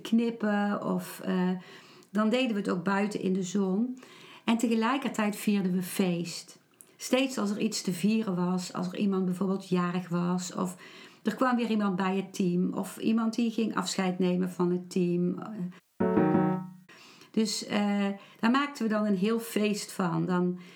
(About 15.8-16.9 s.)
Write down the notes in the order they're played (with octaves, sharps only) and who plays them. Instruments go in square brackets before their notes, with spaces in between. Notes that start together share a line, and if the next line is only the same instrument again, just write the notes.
[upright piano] F#3 A3
D#3 F#3
D#3 F#3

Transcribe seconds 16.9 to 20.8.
Dus daar maakten we dan een heel feest van. Dan